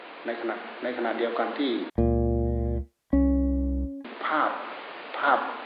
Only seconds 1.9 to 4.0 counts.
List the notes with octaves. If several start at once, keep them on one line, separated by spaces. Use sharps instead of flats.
C#2 A#2
C2 C#4